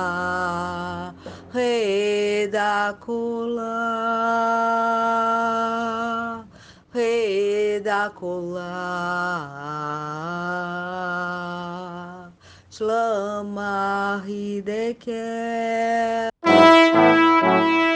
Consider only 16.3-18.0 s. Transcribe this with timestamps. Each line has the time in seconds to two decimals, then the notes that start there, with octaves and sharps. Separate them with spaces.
16.44 G#2 F#3 B3 E4
16.93 A2 E3 B3 E4
17.41 A2 F#3 C#4 E4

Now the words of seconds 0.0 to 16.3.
Redacola Redacola Shlama Hidekel